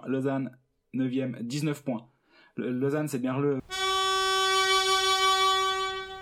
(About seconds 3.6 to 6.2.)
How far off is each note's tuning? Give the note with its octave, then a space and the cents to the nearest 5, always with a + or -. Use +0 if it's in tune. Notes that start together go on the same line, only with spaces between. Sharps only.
G4 -45